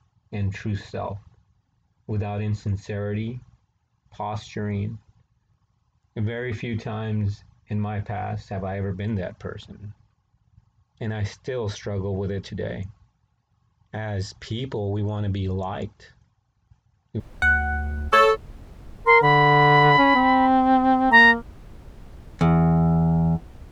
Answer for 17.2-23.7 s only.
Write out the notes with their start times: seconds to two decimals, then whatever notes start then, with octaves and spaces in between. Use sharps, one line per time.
17.42 D2 F#5
18.13 A4 C#5
19.06 A#4 C6
19.22 D3 B5
19.98 C#4
20.15 C4
21.11 A#3 A#5
22.41 E2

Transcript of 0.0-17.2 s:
and true self without insincerity, posturing. Very few times in my past have I ever been that person. And I still struggle with it today. As people, we want to be liked, we